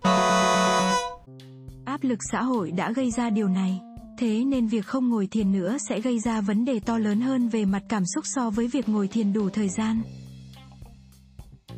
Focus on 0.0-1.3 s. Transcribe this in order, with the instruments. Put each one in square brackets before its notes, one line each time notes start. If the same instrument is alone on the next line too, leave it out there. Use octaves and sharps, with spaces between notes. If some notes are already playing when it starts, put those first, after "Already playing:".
[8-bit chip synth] F#3 [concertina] A3 D#6 [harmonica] B4 [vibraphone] F5 B5